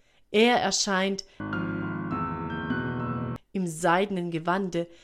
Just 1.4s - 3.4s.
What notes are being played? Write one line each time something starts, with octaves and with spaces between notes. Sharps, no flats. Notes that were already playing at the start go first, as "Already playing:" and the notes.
Already playing: G#1 G#2 F#6
F3 F6
G#1
E2 E6
F#1
G6
B2 F#6
F#1 E6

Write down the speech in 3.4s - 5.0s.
im seidenen Gewande